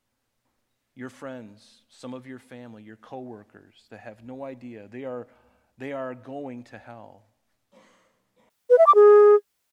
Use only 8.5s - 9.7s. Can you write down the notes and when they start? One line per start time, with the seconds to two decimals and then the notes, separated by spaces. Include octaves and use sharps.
8.70 B4
8.78 E5
8.87 D6
8.95 G#4